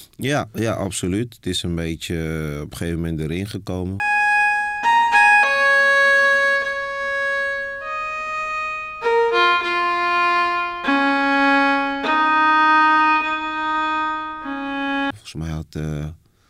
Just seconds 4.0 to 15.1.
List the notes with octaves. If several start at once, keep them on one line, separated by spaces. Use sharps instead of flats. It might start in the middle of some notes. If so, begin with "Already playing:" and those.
Already playing: G#5
A#5
G#5
C#5
C#5
D#5
A#4
F4
F4
C#4
D#4
D#4
C#4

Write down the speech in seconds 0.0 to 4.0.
Ja, ja, absoluut. Het is een beetje eh, op een gegeven moment erin gekomen.